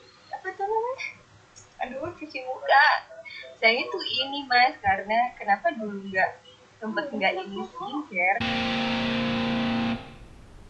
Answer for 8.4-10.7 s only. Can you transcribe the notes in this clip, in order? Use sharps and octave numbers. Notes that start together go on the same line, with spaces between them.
A#2 C4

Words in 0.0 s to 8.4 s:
Apa tuh namanya? Aduh cuci muka. Saya itu ini mas karena kenapa dulu nggak sempet nggak ini skincare?